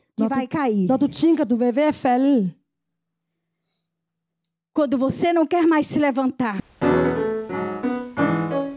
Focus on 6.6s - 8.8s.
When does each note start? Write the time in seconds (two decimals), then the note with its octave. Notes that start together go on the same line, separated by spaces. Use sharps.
6.82 E2 B2 F#3 D4
6.93 C#4
7.05 B3
7.16 A3
7.49 G#2 F#3
7.83 B3
8.17 G#2 E3 D4
8.51 C#4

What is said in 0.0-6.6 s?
que vai cair. Når du tænker, du vil ved at falde. Quando você não quer mais se levantar.